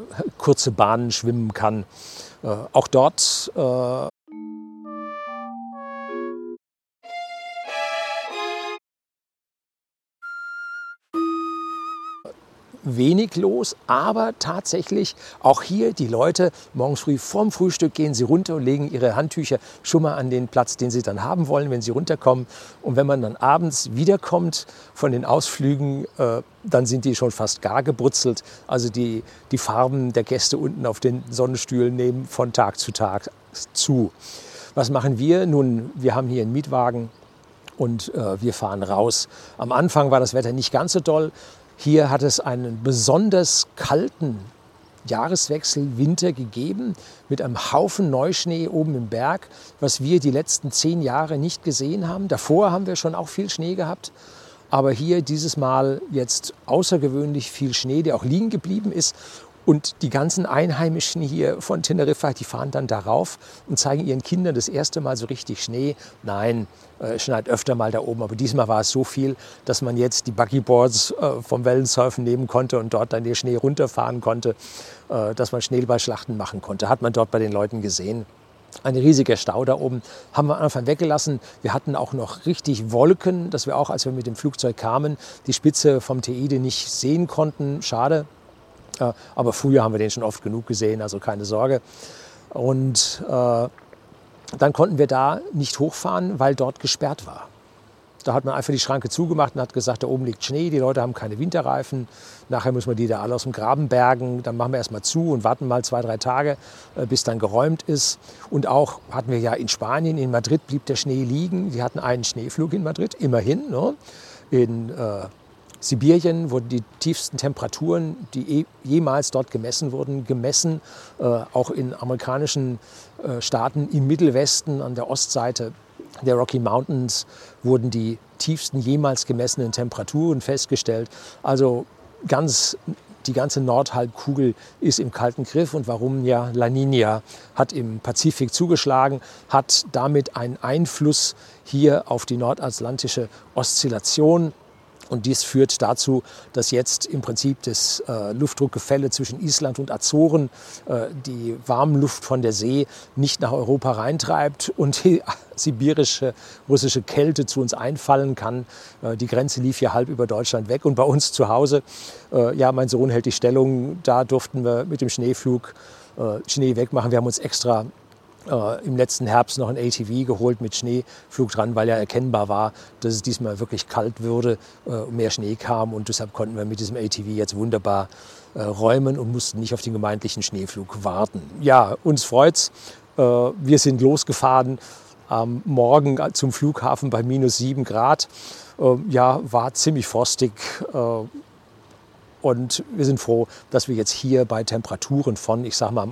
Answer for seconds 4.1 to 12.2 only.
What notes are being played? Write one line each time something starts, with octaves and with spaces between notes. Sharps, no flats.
A3 D#4
D5
A#3 G5
C#5
B3 F4 G#4
F5
D5 E5 G#5
F4 G#4 D#6
F6
E4 D#6